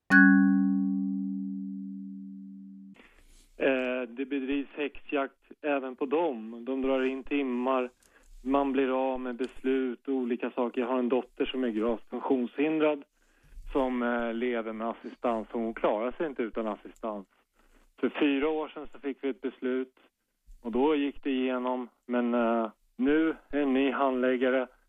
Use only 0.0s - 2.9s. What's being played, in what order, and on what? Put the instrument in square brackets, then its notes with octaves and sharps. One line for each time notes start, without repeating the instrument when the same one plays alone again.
[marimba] G3 C#4 F#6 G#6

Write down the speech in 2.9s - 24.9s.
Eh, det bedrivs häxjakt även på dem. De drar in timmar, man blir av med beslut och olika saker. Jag har en dotter som är gravt funktionshindrad som eh, lever med assistans och hon klarar sig inte utan assistans. För fyra år sedan så fick vi ett beslut och då gick det igenom men eh, nu är en ny handläggare